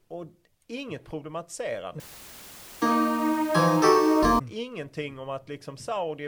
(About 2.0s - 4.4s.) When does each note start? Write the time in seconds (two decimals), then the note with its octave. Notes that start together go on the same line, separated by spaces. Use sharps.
2.82 A#3 D#4
3.55 E3 F3 G#5
3.82 F#4 G4 A4
4.23 F1 A#3 F4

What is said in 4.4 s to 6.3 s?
Mm. Ingenting om att liksom Saudi,